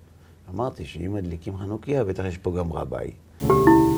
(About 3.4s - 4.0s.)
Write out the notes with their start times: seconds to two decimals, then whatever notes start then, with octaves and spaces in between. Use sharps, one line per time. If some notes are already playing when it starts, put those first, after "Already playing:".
Already playing: E1 D2 C#3 E3 A3
3.50 G4
3.67 E4